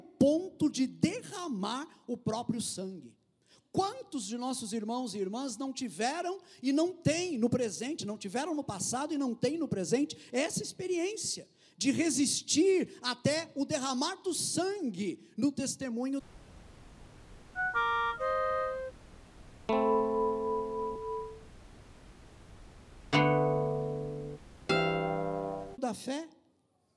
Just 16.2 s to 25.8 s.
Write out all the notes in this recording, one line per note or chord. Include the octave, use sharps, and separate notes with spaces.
F#5
A#4 D6
C5 D#5
A3 C4 A4 B5
D3 A3 B3 C6
G2 E3 G4 C5 F5 E6